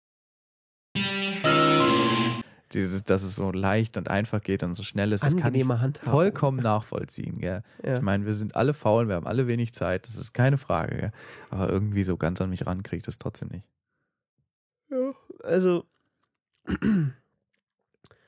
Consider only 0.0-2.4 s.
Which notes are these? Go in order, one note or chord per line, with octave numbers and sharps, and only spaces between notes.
G3
C#2 D#3 D#5 E6 F6
A2 A#3 C6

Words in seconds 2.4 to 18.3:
dieses, dass es so leicht und einfach geht und so schnell ist. Das kann ich Handhabung. vollkommen nachvollziehen, gell. Ja. Ich meine, wir sind alle faul, wir haben alle wenig Zeit, das ist keine Frage, gell? Aber irgendwie so ganz an mich ran kriegt es trotzdem nicht. Ja, also.